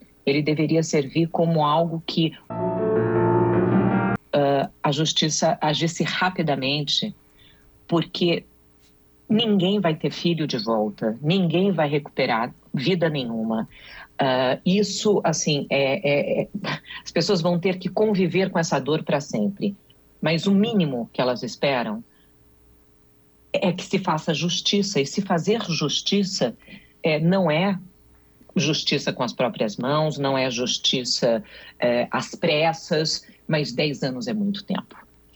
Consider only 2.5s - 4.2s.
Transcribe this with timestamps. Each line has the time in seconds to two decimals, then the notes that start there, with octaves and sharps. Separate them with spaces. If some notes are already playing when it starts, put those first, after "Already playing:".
Already playing: A#1 E5
2.59 F#3
2.77 A3
2.96 A#2
3.15 A#1
3.33 F#3
3.53 B1
3.72 G3
3.91 A#3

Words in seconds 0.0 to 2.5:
ele deveria servir como algo que